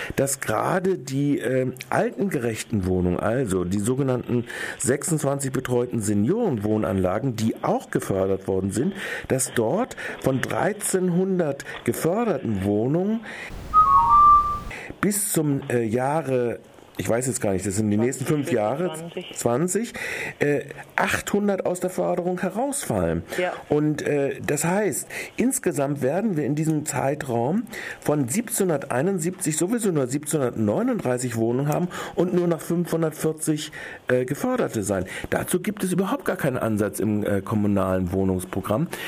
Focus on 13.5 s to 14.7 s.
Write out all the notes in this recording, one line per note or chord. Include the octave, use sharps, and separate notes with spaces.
D#6
C#6
A#5
D6